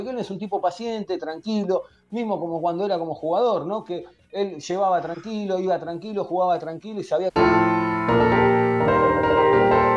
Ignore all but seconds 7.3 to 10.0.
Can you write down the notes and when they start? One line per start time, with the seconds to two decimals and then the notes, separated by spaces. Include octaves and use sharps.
7.36 A2 F3 F4 A4
8.08 A#2 F3 A#4
8.20 A4
8.32 G4 A#4
8.80 G2 D#3 G3 A#4
8.88 C5
8.95 A#4
9.02 C5
9.10 A#4
9.17 C5
9.23 A#4
9.30 C5
9.37 G4 A#4
9.53 A#2 G3 G4 A#4
9.71 A4 C5